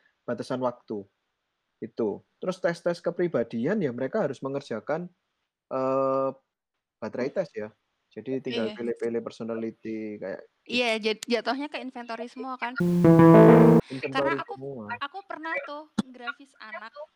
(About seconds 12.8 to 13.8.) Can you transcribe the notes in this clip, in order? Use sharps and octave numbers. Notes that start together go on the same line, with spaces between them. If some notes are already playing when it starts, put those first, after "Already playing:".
Already playing: F3
E3
E3
A3
A#3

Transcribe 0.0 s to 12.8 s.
batasan waktu itu. Terus tes-tes kepribadian ya mereka harus mengerjakan eh baterai tes ya. Jadi tinggal Iya. pilih-pilih personality kayak Iya, jat- jatuhnya ke inventory semua kan.